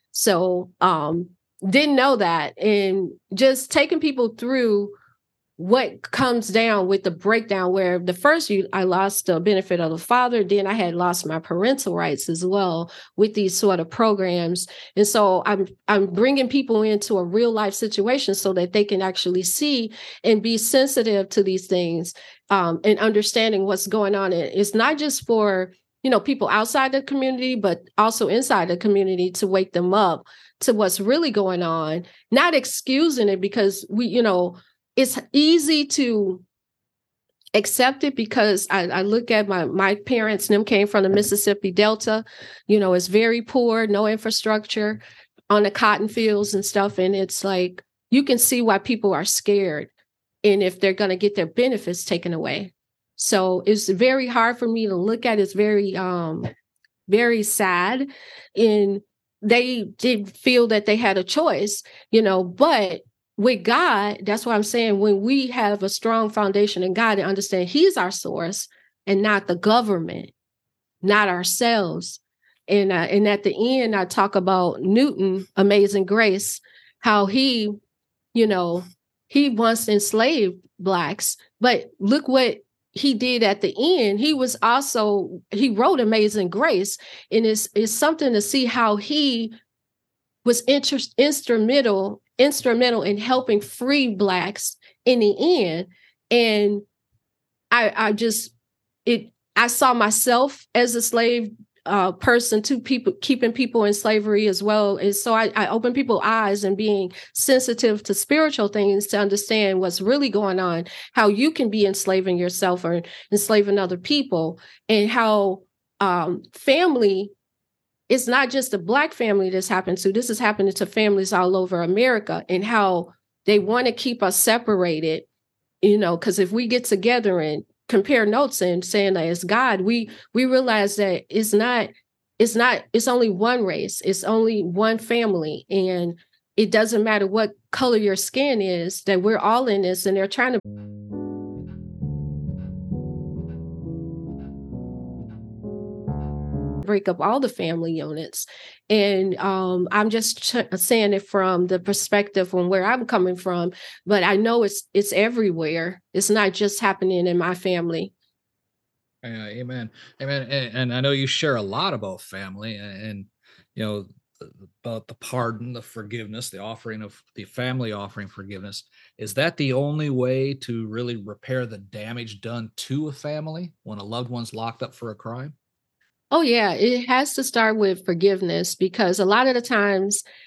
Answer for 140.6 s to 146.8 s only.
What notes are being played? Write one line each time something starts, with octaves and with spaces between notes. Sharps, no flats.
G#2
G#3 B3 D4 F#4
E1
D2 D3
F#1
E2 D3 F#3 B3
E2
C#3 E3
C#2
B2 F#3
A2
G#3 C#4 F#4
D2
C#3 G#3 D4